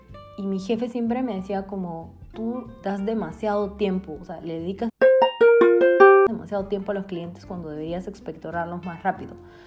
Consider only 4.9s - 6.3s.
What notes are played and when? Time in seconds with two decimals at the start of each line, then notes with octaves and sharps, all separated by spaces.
5.01 C5
5.22 A#5
5.41 A#4
5.61 F4
5.81 C5
6.00 G4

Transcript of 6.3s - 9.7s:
demasiado tiempo a los clientes cuando deberías expectorarlos más rápido.